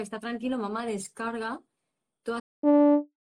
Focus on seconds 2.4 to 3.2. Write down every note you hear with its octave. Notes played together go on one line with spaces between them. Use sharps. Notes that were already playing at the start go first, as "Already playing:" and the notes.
D4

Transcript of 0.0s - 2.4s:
está tranquilo, mamá descarga toda